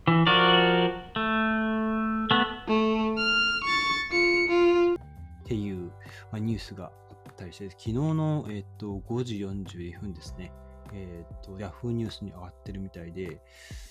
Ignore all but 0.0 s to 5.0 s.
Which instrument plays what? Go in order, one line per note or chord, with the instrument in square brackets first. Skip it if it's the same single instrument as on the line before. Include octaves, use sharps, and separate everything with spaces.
[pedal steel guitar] E3
F3 F#4 A#4 D5
A3
A3 B3
[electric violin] A3
F6
C#6 A6
F4 C#7
F4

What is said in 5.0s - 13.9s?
ていう、まあ、ニュースがあったりして、昨日の、えっ、と、5時42分ですね。えっ、と、Yahoo ニュースに上がってるみたいで、